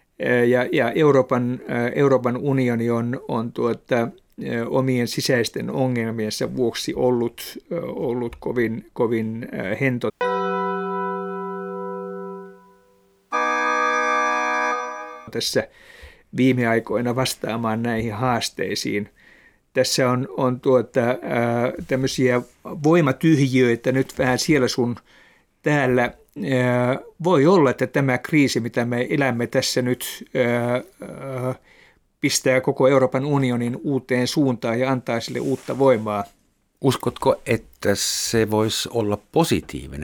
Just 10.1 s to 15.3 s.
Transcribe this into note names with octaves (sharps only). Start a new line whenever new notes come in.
F#3 G4 B4 E6
B3 D#4 G#5 D6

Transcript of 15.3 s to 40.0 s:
tässä viime aikoina vastaamaan näihin haasteisiin. Tässä on, on tuota, tämmöisiä voimatyhjiöitä nyt vähän siellä sun täällä. Voi olla, että tämä kriisi, mitä me elämme tässä nyt, pistää koko Euroopan unionin uuteen suuntaan ja antaa sille uutta voimaa. Uskotko, että se voisi olla positiivinen?